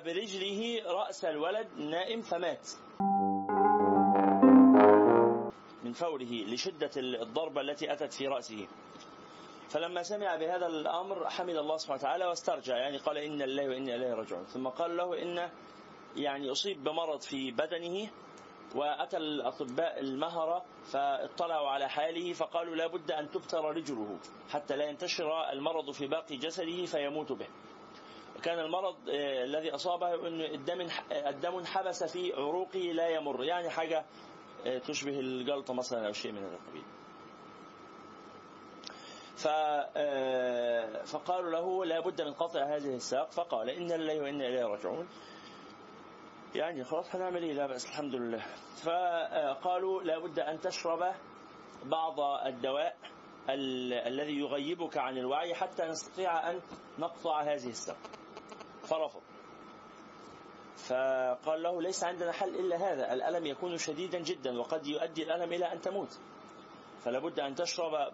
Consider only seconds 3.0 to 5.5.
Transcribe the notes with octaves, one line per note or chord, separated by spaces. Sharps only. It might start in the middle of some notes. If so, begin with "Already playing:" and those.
Already playing: G3
G2
G2 G#3
G3
G#3
G2 G#3
G3
G2
G2 C4
G#2 G#3
A#2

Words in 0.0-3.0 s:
برجله رأس الولد النائم فمات